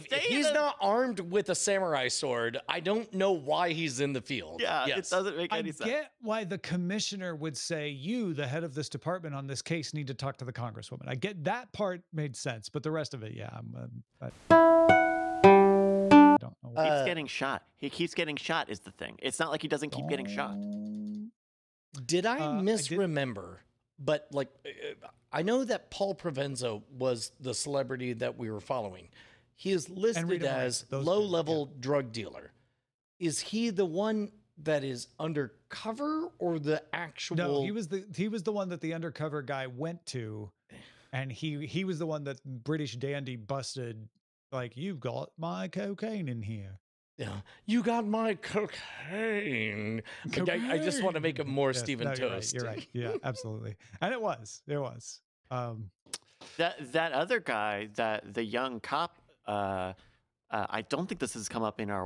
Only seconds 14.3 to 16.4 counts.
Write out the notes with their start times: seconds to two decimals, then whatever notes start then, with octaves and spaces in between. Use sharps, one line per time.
14.50 E4
14.89 F#5
15.44 G3
16.11 D4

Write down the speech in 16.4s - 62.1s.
don't know. He keeps Uh, getting shot. He keeps getting shot. Is the thing. It's not like he doesn't keep getting shot. Did I Uh, I did- misremember? But like, I know that Paul Provenza was the celebrity that we were following. He is listed as low-level drug dealer. Is he the one that is undercover or the actual? No, he was the he was the one that the undercover guy went to and he he was the one that British dandy busted. Like you've got my cocaine in here. Yeah, you got my cocaine. I, I just want to make it more Yes, Stephen no, you're right, Toast. You're right. Yeah, absolutely. And it was. It was. Um, That that other guy, that the young cop, uh, uh, I don't think this has come up in our